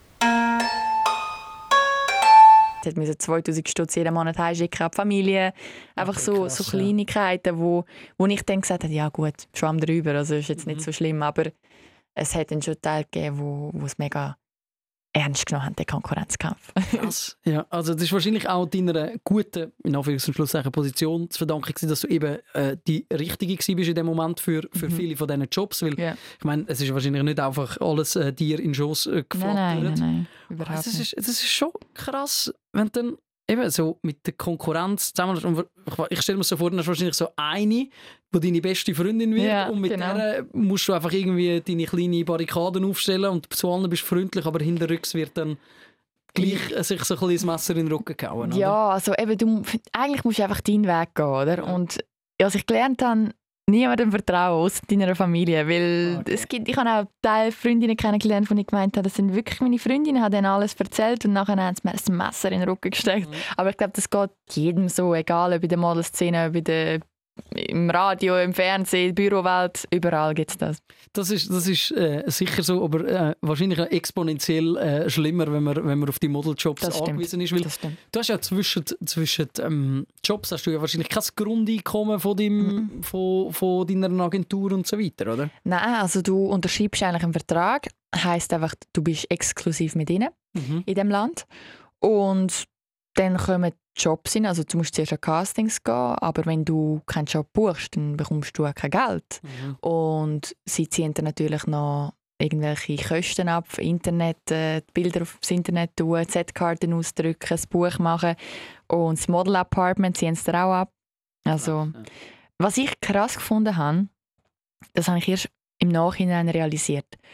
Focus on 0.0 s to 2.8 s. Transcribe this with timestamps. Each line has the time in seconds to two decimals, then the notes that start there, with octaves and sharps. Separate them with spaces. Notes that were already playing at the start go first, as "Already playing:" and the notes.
0.21 A#3
0.60 A5
1.06 D#6
1.71 C#5
2.08 G5
2.22 A5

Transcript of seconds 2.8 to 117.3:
hat 2000 Stutz jeden Monat heimschicken an die Familie. Einfach okay, so, krass, so Kleinigkeiten, wo, wo ich dann gesagt habe, ja gut, schwamm drüber, also ist jetzt nicht mhm. so schlimm, aber es hat dann schon Teile gegeben, wo, wo es mega ernst genommen haben, den Konkurrenzkampf. Krass. ja, also das ist wahrscheinlich auch deiner guten, in Anführungs- und Schlusszeichen, Position zu verdanken dass du eben äh, die Richtige bist in dem Moment für, für mhm. viele von diesen Jobs, weil yeah. ich meine, es ist wahrscheinlich nicht einfach alles äh, dir in Schoss äh, geflattert. Nein, nein, nein, nein überhaupt es ist, es ist schon krass, wenn dann eben so mit der Konkurrenz zusammen. Ich stelle mir so vor, du hast wahrscheinlich so eine, die deine beste Freundin wird ja, und mit genau. der musst du einfach irgendwie deine kleine Barrikaden aufstellen und zu allen bist du freundlich, aber hinterrücks wird dann gleich sich so ein bisschen das Messer in den Rücken gehauen. Ja, also eben, du, eigentlich musst du einfach deinen Weg gehen, oder? Und was ich gelernt habe, niemandem vertrauen, außer deiner Familie. Weil okay. es gibt, ich habe auch Teil Freundinnen kennengelernt, die ich gemeint habe, das sind wirklich meine Freundinnen, haben denen alles erzählt und nachher haben sie mir ein Messer in den Rücken gesteckt. Mhm. Aber ich glaube, das geht jedem so, egal ob in der Modelszene, ob in der im Radio, im Fernsehen, Bürowelt, überall gibt es das. Das ist, das ist äh, sicher so, aber äh, wahrscheinlich exponentiell äh, schlimmer, wenn man, wenn man auf die Modeljobs angewiesen ist. Weil du hast ja zwischen, zwischen ähm, Jobs hast du ja wahrscheinlich kein Grundeinkommen von, deinem, von, von deiner Agentur und so weiter, oder? Nein, also du unterschreibst eigentlich einen Vertrag, heißt einfach, du bist exklusiv mit ihnen Mhm. in dem Land und dann kommen Jobs rein, also du musst zuerst an Castings gehen, aber wenn du keinen Job buchst, dann bekommst du auch kein Geld. Mhm. Und sie ziehen dann natürlich noch irgendwelche Kosten ab, Internet, äh, die Bilder aufs Internet tun, Z-Karten ausdrücken, das Buch machen und das Model Apartment ziehen sie dann auch ab. Also, Ja. was ich krass gefunden habe, das habe ich erst im Nachhinein realisiert.